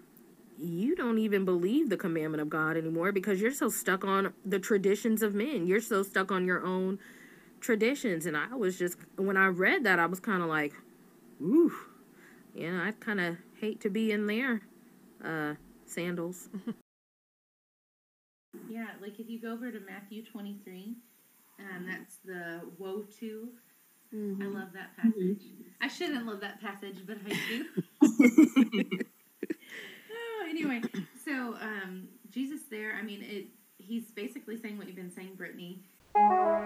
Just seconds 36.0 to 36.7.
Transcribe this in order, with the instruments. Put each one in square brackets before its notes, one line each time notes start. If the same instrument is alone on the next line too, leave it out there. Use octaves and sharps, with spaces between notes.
[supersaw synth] G#3 [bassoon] G#4
[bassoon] F#4
E4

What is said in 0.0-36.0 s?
you don't even believe the commandment of God anymore because you're so stuck on the traditions of men. You're so stuck on your own traditions. And I was just, when I read that, I was kind of like, ooh, you know, I kind of hate to be in their uh, sandals. yeah, like if you go over to Matthew 23, um, that's the woe to. Mm-hmm. I love that passage. Mm-hmm. I shouldn't love that passage, but I do. oh, anyway, so um, Jesus there, I mean, it. He's basically saying what you've been saying, Brittany